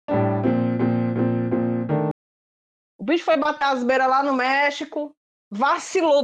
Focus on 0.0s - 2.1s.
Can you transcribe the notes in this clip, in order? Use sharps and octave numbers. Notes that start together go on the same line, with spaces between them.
A2 G3 D4
A#2 F3 C4
A#2 F3 C4
A#2 F3 C4
A#2 F3 C4
D#3 A3 D4